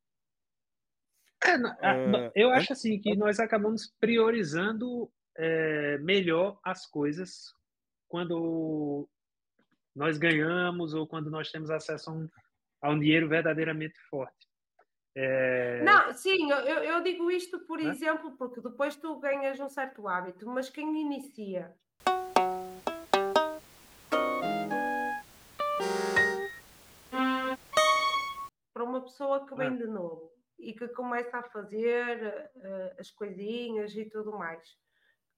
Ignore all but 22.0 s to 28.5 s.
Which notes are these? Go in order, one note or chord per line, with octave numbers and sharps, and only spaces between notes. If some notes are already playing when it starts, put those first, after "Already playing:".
F#4
F#3
E4
G3
D#4
F#3 C4 D4 F4 A#4 D#5 C#6
E3 G#3 D#4 F5
B3 D4 G#5
D5
F#3 G#3 G4 A#4
A#6
C4
D#5 C#6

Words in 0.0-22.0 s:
É, não, É, não, eu acho assim que nós acabamos priorizando é, melhor as coisas quando nós ganhamos ou quando nós temos acesso a um, a um dinheiro verdadeiramente forte. É, Não, sim, eu, eu- digo isto por Né? exemplo, porque depois tu ganhas um certo hábito, mas quem inicia